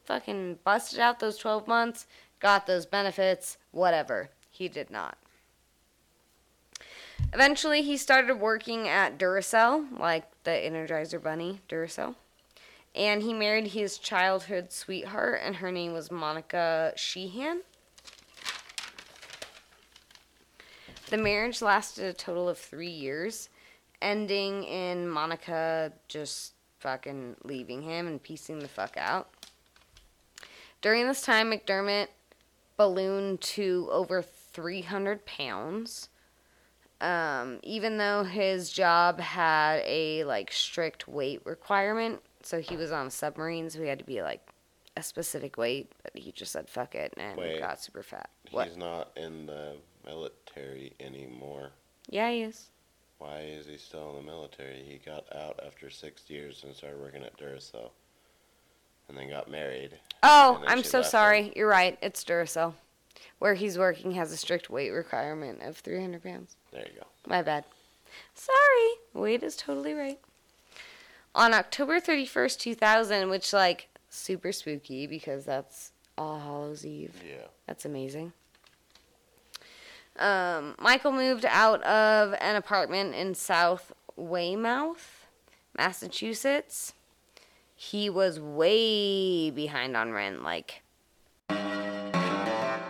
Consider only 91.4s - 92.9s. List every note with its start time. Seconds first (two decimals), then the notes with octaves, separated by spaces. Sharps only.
91.50 G2
92.14 F2
92.30 G2
92.46 A2
92.62 C3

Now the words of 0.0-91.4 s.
fucking busted out those 12 months, got those benefits, whatever. He did not. Eventually, he started working at Duracell, like the Energizer Bunny, Duracell. And he married his childhood sweetheart, and her name was Monica Sheehan. The marriage lasted a total of three years, ending in Monica just fucking leaving him and piecing the fuck out. During this time, McDermott ballooned to over 300 pounds. Um, even though his job had a like strict weight requirement, so he was on submarines, so he had to be like a specific weight, but he just said fuck it and Wait. got super fat. What? He's not in the military anymore. Yeah, he is. Why is he still in the military? He got out after six years and started working at Duracell, and then got married. Oh, I'm so sorry. You're right. It's Duracell. Where he's working has a strict weight requirement of 300 pounds. There you go. My bad. Sorry. Wade is totally right. On October 31st, 2000, which, like, super spooky because that's All Hallows Eve. Yeah. That's amazing. Um, Michael moved out of an apartment in South Weymouth, Massachusetts. He was way behind on rent, like